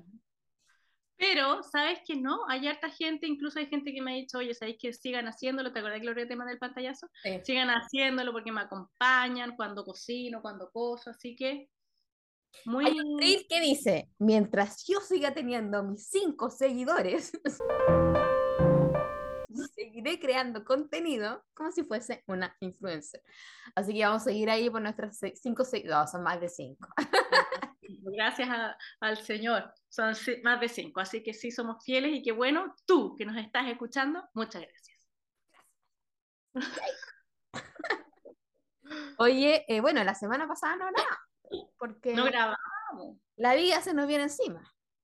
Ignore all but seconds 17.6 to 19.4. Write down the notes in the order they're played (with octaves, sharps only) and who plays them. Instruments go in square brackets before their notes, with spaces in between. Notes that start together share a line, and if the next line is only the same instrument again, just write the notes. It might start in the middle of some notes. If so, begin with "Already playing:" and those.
Already playing: [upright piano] A4 A#4 C5
D5
C5
[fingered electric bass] E1 E2 E3 [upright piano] D5
[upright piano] D5
C5
[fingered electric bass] D2 D3 F3 [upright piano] C5
[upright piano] D5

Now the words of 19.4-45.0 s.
seguiré creando contenido como si fuese una influencer. Así que vamos a seguir ahí por nuestras cinco seguidores, no, son más de cinco. Gracias a- al Señor, son más de cinco, así que sí somos fieles y qué bueno, tú que nos estás escuchando, muchas gracias. Oye, eh, bueno, la semana pasada no nada, porque No la vida se nos viene encima.